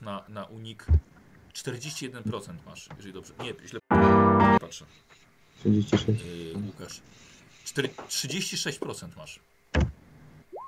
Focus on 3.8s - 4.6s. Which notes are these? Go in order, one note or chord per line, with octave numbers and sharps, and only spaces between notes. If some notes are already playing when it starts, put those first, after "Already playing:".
G2 E3 G3 A#3
G3 A#3 A#5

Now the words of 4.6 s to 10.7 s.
patrzę. 36. Yy, Łukasz. Cztery- 36% masz.